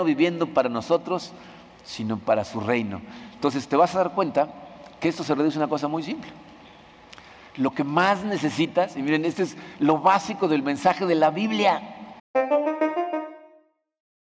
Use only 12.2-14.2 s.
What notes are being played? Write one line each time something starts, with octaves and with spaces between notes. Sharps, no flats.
C4
D4
D#4
D#4
F4
D#4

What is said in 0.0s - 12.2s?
viviendo para nosotros, sino para su reino. Entonces te vas a dar cuenta que esto se reduce a una cosa muy simple. Lo que más necesitas, y miren, este es lo básico del mensaje de la Biblia,